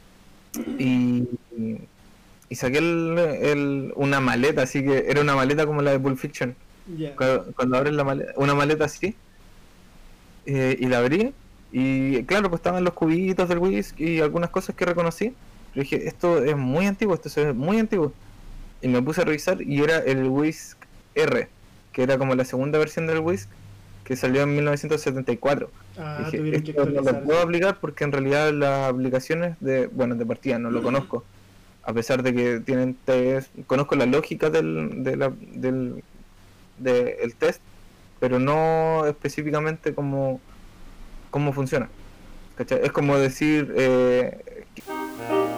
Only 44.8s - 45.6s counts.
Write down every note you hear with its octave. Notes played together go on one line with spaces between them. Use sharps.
C4 D#4 G4
A#2
D#4 G4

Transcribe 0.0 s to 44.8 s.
y, y, y saqué el- el- una maleta, así que era una maleta como la de Pulp Fiction. Cuando, cuando abres la maleta, una maleta así, eh, y la abrí, y claro, pues estaban los cubitos del whisky y algunas cosas que reconocí. Pero dije, esto es muy antiguo, esto ve muy antiguo. Y me puse a revisar y era el Whisk R, que era como la segunda versión del Whisk, que salió en 1974. Ah, dije, tuvieron que esto no lo puedo aplicar porque en realidad las aplicaciones de, bueno, de partida no lo conozco. A pesar de que tienen test, conozco la lógica del, de la- del, de el test, pero no específicamente cómo, cómo funciona. Es como decir, eh,